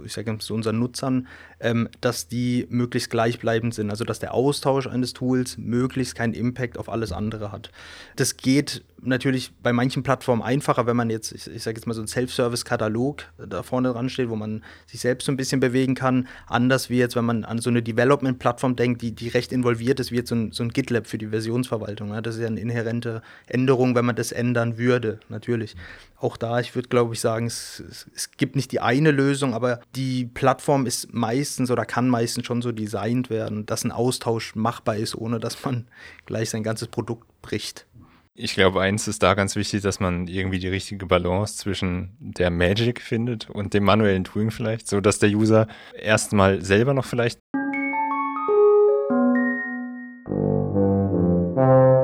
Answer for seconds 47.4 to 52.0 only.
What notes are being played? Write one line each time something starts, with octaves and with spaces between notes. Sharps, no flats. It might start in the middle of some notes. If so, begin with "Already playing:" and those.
C#4
C#7
A5
C#6
D#6
G#4
C#5
B3
A#6
G1
G2
F2
C3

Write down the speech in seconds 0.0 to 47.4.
ich sage zu unseren Nutzern, ähm, dass die möglichst gleichbleibend sind. Also dass der Austausch eines Tools möglichst keinen Impact auf alles andere hat. Das geht natürlich bei manchen Plattformen einfacher, wenn man jetzt, ich, ich sage jetzt mal so ein Self-Service-Katalog da vorne dran steht, wo man sich selbst so ein bisschen bewegen kann. Anders wie jetzt, wenn man an so eine Development-Plattform denkt, die, die recht involviert ist, wie jetzt so ein, so ein GitLab für die Versionsverwaltung. Ja. Das ist ja eine inhärente Änderung, wenn man das ändern würde, natürlich. Auch da, ich würde glaube ich sagen, es, es, es gibt nicht die eine Lösung, aber die Plattform ist meistens oder kann meistens schon so designt werden, dass ein Austausch machbar ist, ohne dass man gleich sein ganzes Produkt bricht. Ich glaube, eins ist da ganz wichtig, dass man irgendwie die richtige Balance zwischen der Magic findet und dem manuellen Tooling vielleicht, so dass der User erstmal selber noch vielleicht